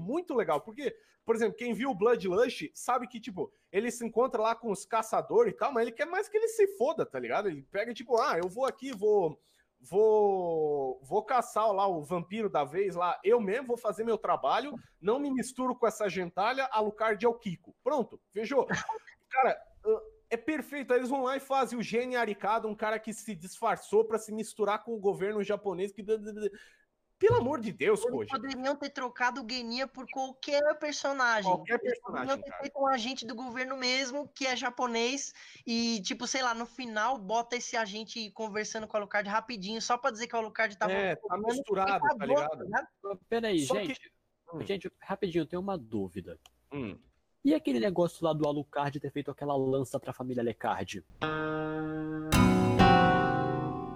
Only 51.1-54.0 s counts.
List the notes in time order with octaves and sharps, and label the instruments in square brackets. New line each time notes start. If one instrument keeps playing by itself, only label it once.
[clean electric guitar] D#3
[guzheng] F#2 B3 [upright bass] A2 F#3
[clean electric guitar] D#2 C3 [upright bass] F3 E4 [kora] C4 F#4